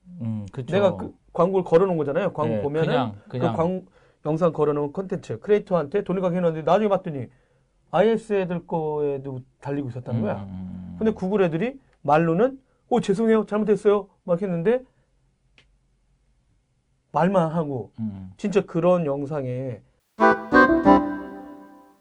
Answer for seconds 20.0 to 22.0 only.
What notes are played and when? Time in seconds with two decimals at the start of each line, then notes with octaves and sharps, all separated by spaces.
20.19 A3 E4 G4 B4
20.52 B3 D4 F#4 C5
20.68 E4
20.85 G3 C4 D4 E4